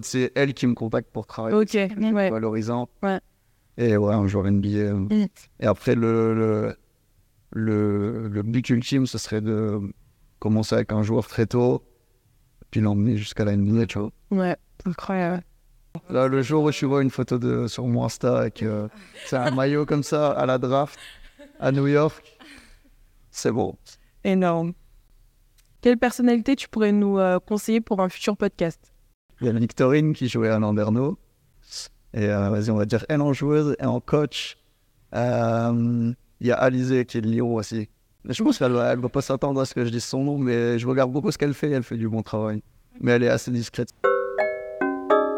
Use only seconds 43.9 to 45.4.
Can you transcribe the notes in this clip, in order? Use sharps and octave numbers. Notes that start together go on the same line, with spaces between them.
G4 B4 C5 E6
D#5 G5
C#4 F#4
D#4 G#4 D5 D#5 D#6 E6